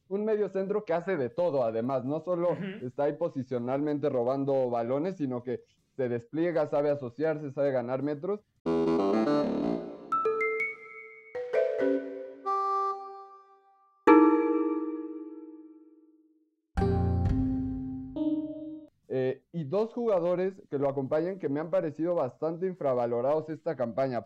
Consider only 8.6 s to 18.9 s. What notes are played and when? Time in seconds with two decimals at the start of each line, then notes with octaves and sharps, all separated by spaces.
8.66 E2
8.86 E2
8.98 G2
9.12 A2
9.26 D3
9.43 D1
9.62 A#1
10.12 E6
10.25 A4
10.41 C7
10.60 C#7
11.35 B4
11.53 A4 B4 C5 D5 E5
11.79 C#4 G4 B4 C5
12.45 G4
14.07 D#4 E4 G#4 A#4
16.77 F2 A#2 G4 G5
17.25 G#1 C#3 C4
18.16 D4 D#4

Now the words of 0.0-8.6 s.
Un medio centro que hace de todo, además. No solo está ahí posicionalmente robando balones, sino que se despliega, sabe asociarse, sabe ganar metros.